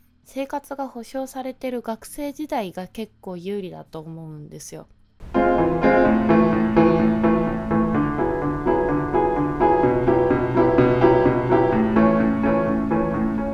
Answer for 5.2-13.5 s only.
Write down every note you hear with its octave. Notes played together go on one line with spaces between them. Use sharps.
G#3 C4 F4
E3
G#3 C4 F4
A2
E3 A3
A2
E3 A3
A2
E3 A3
A2
E3 A3
D3
F#3 B3 E4 G#4
D3
F#3 B3 E4 G#4
D3
F#3 B3 E4 G#4
D3
F#3 B3 E4 G#4
B2
F#3 B3 E4 G4
B2
F#3 B3 E4 G4
B2
F#3 B3 E4 G4
B2
F#3 B3 E4 G4
A2
E3 A3 C#4
A2
E3 A3 C#4
A2
E3 A3 C#4
A2
C#4